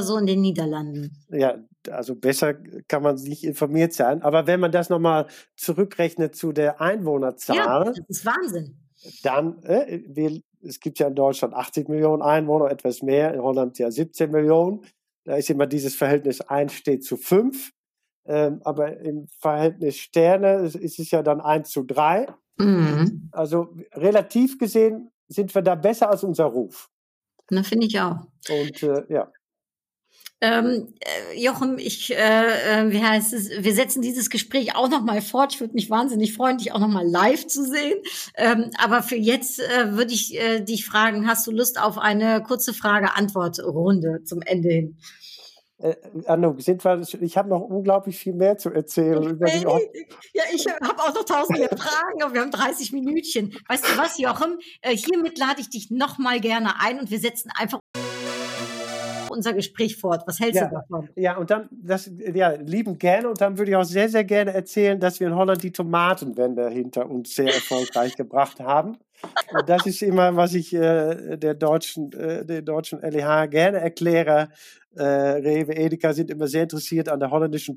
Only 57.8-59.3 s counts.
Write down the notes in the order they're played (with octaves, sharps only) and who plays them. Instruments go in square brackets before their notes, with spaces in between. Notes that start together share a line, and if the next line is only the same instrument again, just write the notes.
[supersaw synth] B2 B4 C#5
D5 E5
A#2 D5 E5
E5 F#5